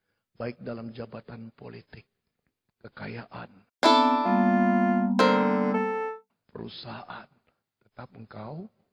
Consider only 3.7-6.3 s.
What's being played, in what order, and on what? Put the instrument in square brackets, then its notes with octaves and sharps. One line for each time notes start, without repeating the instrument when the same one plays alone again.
[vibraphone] B3 C4 [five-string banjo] D4 E4 A4
[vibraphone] G3 A#3 B3 [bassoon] F4
[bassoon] D3 [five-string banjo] C4 A#4
[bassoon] A4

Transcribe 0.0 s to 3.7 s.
baik dalam jabatan politik, kekayaan,